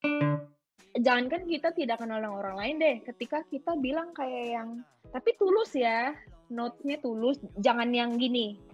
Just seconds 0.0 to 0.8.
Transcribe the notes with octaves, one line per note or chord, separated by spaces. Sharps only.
D4
D3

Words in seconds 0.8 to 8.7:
Jangankan kita tidak kenal dengan orang lain deh, ketika kita bilang kayak yang tapi tulus ya, note-nya tulus, jangan yang gini.